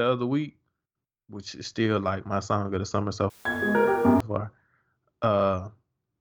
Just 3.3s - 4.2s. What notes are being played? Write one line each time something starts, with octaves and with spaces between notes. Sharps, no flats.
G#6
G#3
A#4
G4
F#2